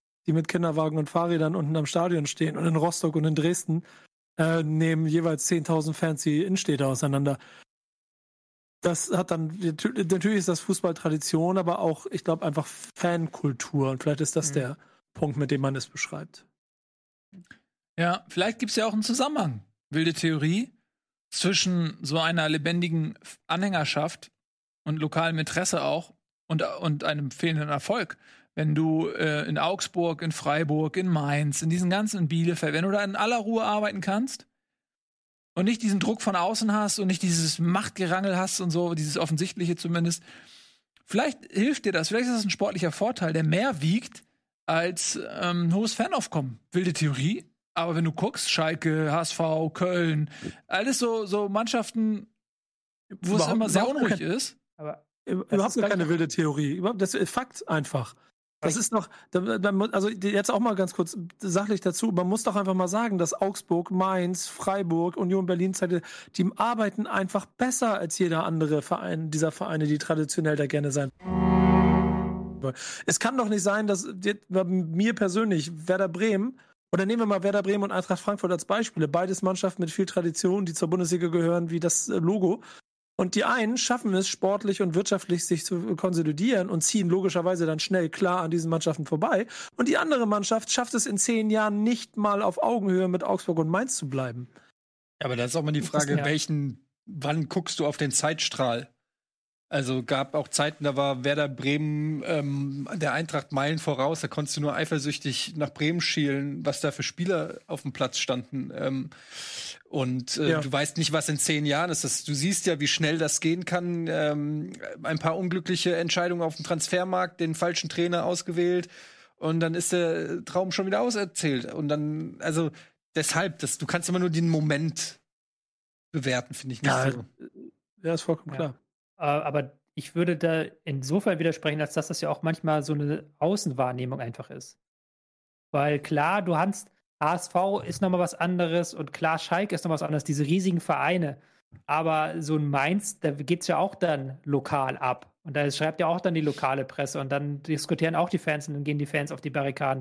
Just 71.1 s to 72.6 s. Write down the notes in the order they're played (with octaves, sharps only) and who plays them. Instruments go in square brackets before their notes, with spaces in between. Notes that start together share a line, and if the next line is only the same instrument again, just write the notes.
[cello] D#2 F#3